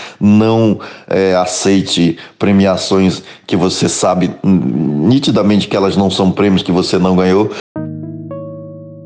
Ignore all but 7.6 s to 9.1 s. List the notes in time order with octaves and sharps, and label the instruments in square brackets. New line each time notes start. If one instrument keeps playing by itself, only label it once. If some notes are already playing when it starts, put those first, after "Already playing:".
[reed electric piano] G#2 D#3 A#3 D#4
E4
C#5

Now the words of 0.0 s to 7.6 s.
não é, aceite premiações que você sabe nitidamente que elas não são prêmios que você não ganhou.